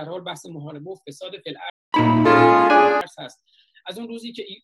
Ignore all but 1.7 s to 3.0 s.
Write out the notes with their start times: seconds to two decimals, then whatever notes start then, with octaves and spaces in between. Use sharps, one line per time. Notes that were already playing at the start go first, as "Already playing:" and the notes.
1.94 A#2 D#4 B5
2.25 G#3 C#4 F4 G#4 A4
2.70 D4 G#4 G#5